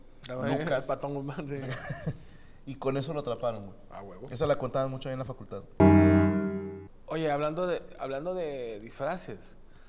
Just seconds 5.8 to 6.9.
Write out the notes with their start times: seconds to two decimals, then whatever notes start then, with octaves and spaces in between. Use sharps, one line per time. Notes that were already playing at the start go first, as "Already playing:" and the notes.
Already playing: F#2 D#3 G3